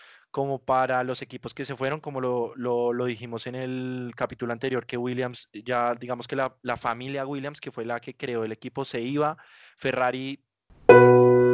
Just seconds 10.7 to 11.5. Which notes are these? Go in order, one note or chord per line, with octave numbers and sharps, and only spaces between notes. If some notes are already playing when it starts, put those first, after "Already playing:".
B2 B4